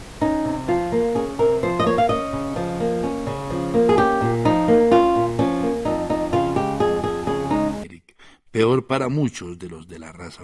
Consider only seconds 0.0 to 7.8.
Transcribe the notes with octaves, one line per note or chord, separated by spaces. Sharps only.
C#4 D#4
C3
F3 F4
A#3
C#4 G#4
C3 A#4
F3 C5
D#5
A#3 C#5
F5
C#4 D#5
C#3
F3
A#3
C#4
C#3
F3
A#3
G#4
C#4 G4
A#2
F3 D#4
A#3
C#4 F4
A#2
F3 C#4
A#3
F2 D#4
F2 D#4
C#3 F4
G#3 G4
F2 G#4
F2 G#4
C#3 G#4
G#3 D#4